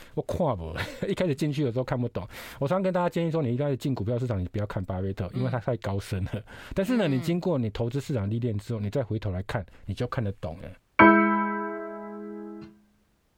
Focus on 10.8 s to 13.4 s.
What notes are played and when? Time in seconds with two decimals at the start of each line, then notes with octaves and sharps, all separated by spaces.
10.99 G#3 E4 B5 E6 G6 C#7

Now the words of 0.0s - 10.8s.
我看不，一开始进去的时候看不懂。我常跟大家建议说，你一开始进股票市场，你不要看巴菲特，因为他太高深了。但是呢，你经过你投资市场历练之后，你再回头来看，你就看得懂了。